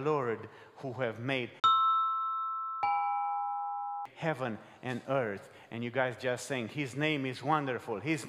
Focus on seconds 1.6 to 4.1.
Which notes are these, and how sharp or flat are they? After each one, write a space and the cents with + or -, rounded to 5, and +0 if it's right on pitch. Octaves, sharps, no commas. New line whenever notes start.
C6 +30 E6 +0
G#5 -35 B5 +0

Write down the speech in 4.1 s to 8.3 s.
heaven and earth and you guys just saying, His name is wonderful, His